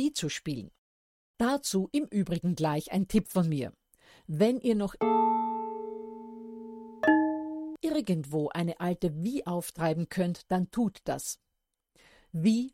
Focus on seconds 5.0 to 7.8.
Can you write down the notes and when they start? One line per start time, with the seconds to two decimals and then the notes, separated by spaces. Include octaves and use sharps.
5.01 A#3 G#4 A4 A5
7.03 D#4 D#5